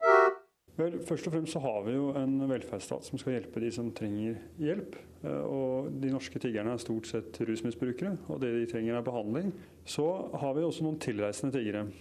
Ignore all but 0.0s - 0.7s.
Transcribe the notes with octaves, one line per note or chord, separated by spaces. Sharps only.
F#4 G4 A#4 E5